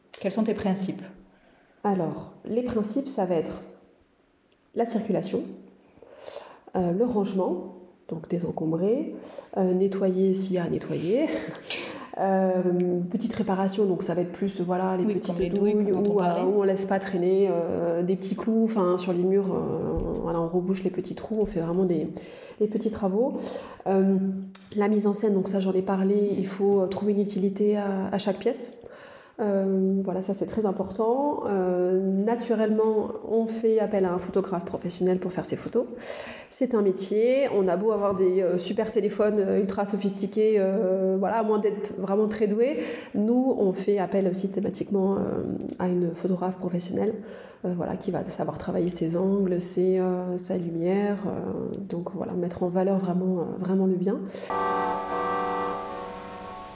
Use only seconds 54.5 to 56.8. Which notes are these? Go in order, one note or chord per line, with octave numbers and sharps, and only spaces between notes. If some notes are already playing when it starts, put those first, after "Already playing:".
Already playing: G2 F#3 A3 G4
G2 F#3 A3 G4
G2 F#3 A3 F#4